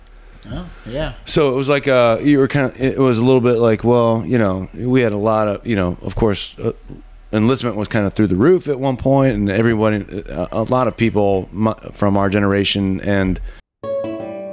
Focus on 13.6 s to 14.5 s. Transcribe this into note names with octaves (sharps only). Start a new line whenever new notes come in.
C#5
E4
G3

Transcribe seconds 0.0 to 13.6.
Yeah. So it was like uh you were kind of it was a little bit like well you know we had a lot of you know of course uh, enlistment was kind of through the roof at one point and everybody a, a lot of people from our generation and